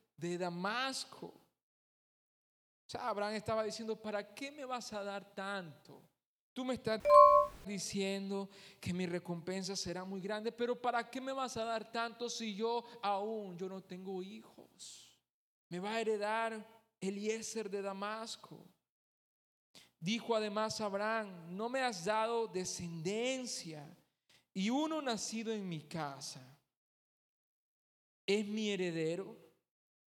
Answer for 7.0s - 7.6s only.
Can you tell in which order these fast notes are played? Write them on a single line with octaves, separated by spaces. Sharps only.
D5 C6 C#6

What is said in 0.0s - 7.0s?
de Damasco. O sea, Abraham estaba diciendo, ¿para qué me vas a dar tanto? Tú me estás